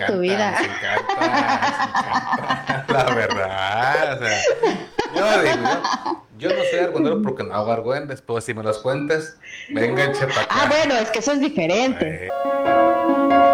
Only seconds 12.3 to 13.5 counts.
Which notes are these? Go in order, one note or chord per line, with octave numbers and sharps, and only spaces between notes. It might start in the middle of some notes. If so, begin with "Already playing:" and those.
Already playing: C#5 F5
C#4
E4 C#5 F5
E4
C#4
C#5 F5